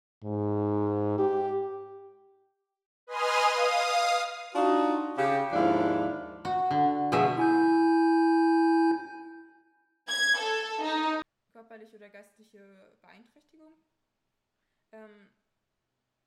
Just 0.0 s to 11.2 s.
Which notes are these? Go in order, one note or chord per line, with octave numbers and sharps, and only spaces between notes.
G#2
G4
B4 D#5 G#5 C6 D#6 F6
F5 D#6
D4 D#4 F4 F#4
C#3 G4
D#2 G#2 F3 D4 E4 F5
F#4
D3
B2 F3 G#3 F#4 E5
E4 G#5 G6
G#6
A4
D#4